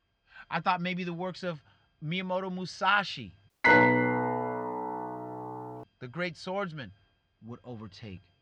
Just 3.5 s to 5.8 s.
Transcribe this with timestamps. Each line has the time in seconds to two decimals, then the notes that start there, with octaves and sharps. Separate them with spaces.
3.64 B1 B4 A#5 F#6 B6 C7